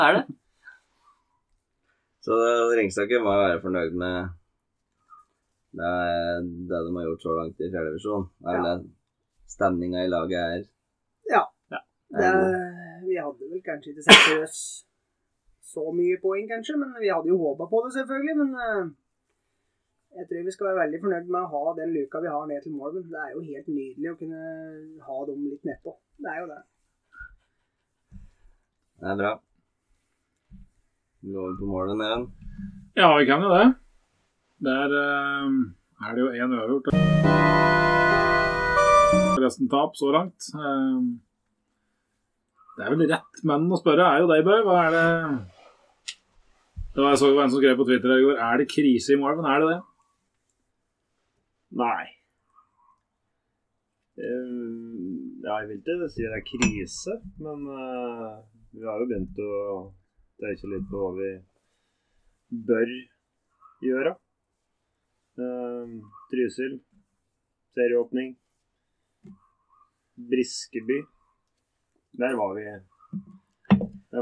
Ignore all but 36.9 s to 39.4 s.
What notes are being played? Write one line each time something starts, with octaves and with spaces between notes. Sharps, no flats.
D#3 F#3 D#5
D4 E4 F4 G4 B4 D#5 E5
G4
D5 D6
F#3 D#4